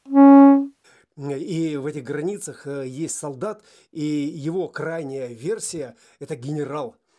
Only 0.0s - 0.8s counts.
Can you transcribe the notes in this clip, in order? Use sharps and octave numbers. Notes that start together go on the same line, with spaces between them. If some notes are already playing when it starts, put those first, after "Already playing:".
C#4